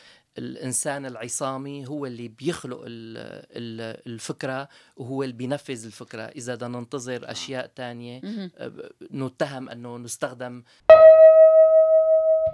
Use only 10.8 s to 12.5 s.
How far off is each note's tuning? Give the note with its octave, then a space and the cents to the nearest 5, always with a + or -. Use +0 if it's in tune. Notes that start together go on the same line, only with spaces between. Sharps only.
D#5 +45